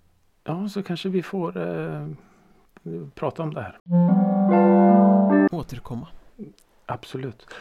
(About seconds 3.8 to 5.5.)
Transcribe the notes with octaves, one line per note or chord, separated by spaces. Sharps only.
F3
G3 B3
F4 B4 F5 A5
A3
D4 G4 D5